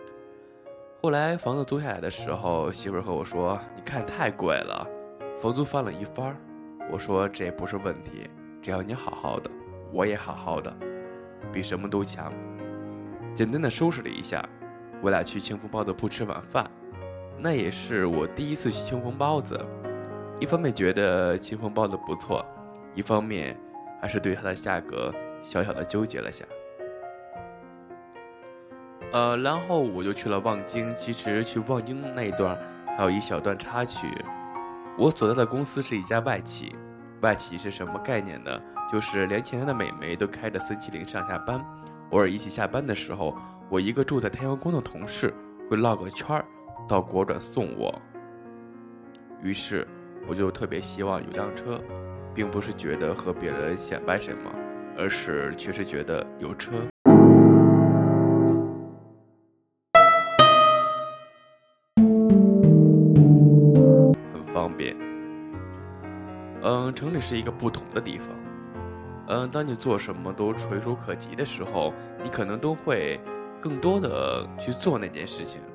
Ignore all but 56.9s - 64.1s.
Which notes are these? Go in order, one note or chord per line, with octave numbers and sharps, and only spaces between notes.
A2 C3 D#3 F#3 G#3 A3
E5
D#5
A3
G3
D#3
D3
C4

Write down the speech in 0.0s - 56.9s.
后来房子租下来的时候，媳妇儿和我说：“你看太贵了，房租翻了一番。”我说：“这不是问题，只要你好好的，我也好好的，比什么都强。”简单的收拾了一下，我俩去清风包子铺吃晚饭。那也是我第一次去清风包子，一方面觉得清风包子不错，一方面还是对它的价格小小的纠结了下。呃，然后我就去了望京。其实去望京那一段还有一小段插曲。我所在的公司是一家外企，外企是什么概念呢？就是连前台的美眉都开着森七零上下班。偶尔一起下班的时候，我一个住在太阳宫的同事会绕个圈儿到国转送我。于是我就特别希望有辆车，并不是觉得和别人显摆什么，而是确实觉得有车